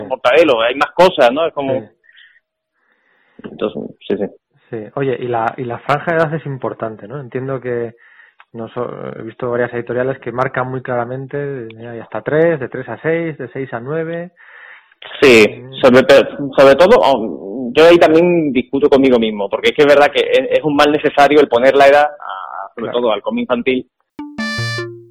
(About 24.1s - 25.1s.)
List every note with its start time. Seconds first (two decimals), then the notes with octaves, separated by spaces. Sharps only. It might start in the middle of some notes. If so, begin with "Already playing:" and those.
24.19 D4
24.38 A3 D5
24.58 A#2
24.78 F4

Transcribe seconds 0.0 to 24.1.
son mortadelo, hay más cosas, ¿no? Es como... Entonces, sí, sí. Sí, oye, y la, y la franja de edad es importante, ¿no? Entiendo que no so- he visto varias editoriales que marcan muy claramente, hay hasta 3, de 3 a 6, de 6 a 9. Sí, sobre, sobre todo, um, yo ahí también discuto conmigo mismo, porque es que es verdad que es, es un mal necesario el poner la edad, a- sobre todo al cómic infantil,